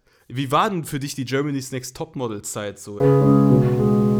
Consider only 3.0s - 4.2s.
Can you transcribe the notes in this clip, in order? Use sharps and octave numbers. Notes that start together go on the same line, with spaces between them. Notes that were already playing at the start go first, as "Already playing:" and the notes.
Already playing: C#3 G#4 B4
G#3 C#4
B2 F#4
G#3 B3